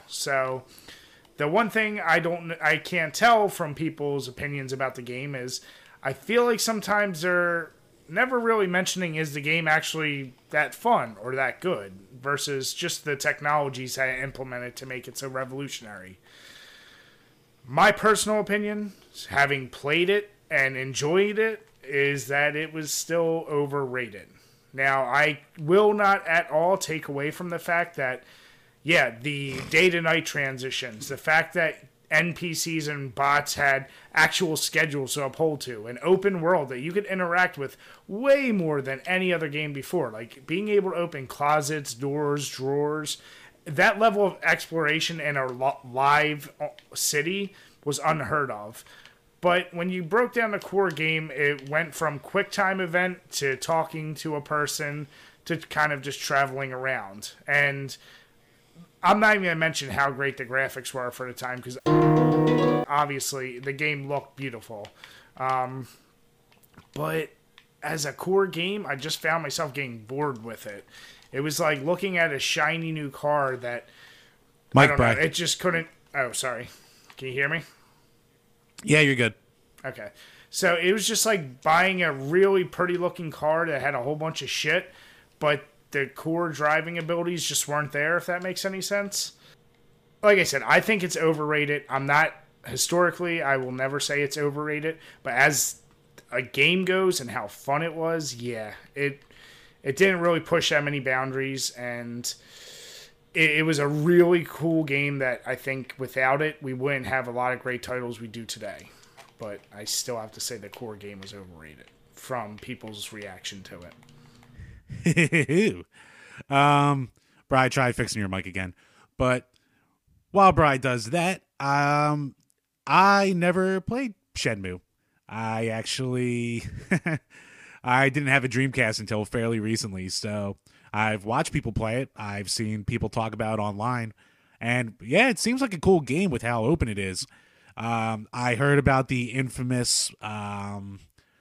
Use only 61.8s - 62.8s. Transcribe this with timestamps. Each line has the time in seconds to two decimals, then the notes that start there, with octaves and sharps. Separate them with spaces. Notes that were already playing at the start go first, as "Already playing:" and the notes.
61.86 D#3 F4
62.02 D#3
62.16 B3
62.32 D#3
62.47 B3 B4
62.58 B3 C#5
62.68 D5